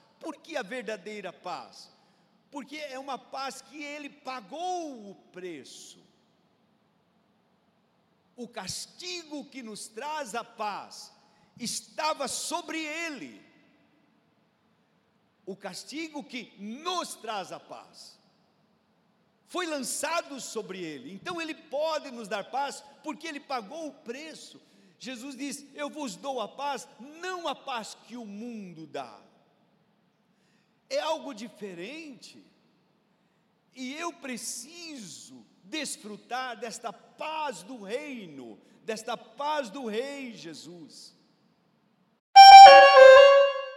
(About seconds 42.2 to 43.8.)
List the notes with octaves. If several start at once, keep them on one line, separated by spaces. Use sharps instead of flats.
G5
G5
C#5
C#5
C5
C#5